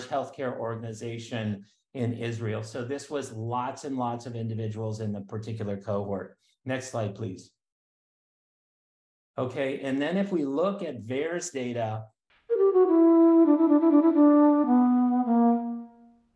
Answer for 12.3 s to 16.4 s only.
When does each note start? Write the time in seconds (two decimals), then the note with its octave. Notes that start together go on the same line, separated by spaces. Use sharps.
12.50 A#4
12.57 G4
12.73 F#4
12.87 E4
13.46 D4
13.58 E4
13.68 D4
13.81 E4
13.91 D4
14.02 E4
14.14 D4
14.66 B3
15.25 A#3